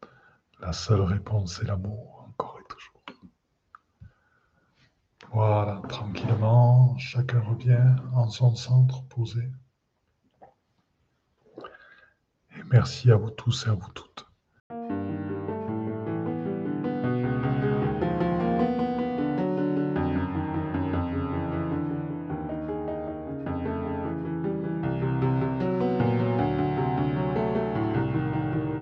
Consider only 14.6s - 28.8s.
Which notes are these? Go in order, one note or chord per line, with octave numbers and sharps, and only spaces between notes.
A#3
G2
D#3
G3
A3
A2
A3
E3
B3
G3
D3
B3
B2
C#2
C#2
G#3
D#2
F3
F3
A#3
B3
B3
B3
D3
F#3
D3
D3
F2
F#2
D#3
D#3
F#2
F2
C#3
E3
E3
D3
D3
D3
D#2
D#4
G#4
D#4
D#4
C#3
F2
A3
C#3
E3
E3
G3
E3
C2
C3
C3
C3
F#3
B3
A#2
F#3
D2
D2
C3
D2
F#3
A3
A3
A2
C2
D#3
D#3
D#3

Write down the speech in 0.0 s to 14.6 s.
la seule réponse est l'amour, encore et toujours. Voilà, tranquillement, chacun revient en son centre posé. Et merci à vous tous et à vous toutes